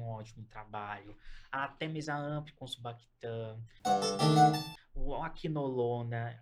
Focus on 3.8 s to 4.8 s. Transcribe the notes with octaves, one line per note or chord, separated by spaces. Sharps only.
G2 F#5
A4
D#3 A3 D4 G4
F#5
A5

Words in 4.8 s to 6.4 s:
o a Quinolona.